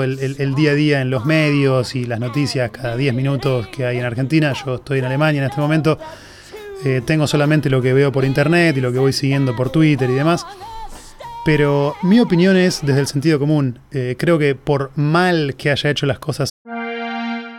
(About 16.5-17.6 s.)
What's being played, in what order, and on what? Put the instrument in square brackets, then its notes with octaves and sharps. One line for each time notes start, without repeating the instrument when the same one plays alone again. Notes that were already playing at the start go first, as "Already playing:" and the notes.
[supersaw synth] A#3 F5 G5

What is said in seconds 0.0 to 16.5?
el, el, día a día en los medios y las noticias cada 10 minutos que hay en Argentina. Yo estoy en Alemania en este momento. Eh, tengo solamente lo que veo por internet y lo que voy siguiendo por Twitter y demás. Pero mi opinión es desde el sentido común. Eh, creo que por mal que haya hecho las cosas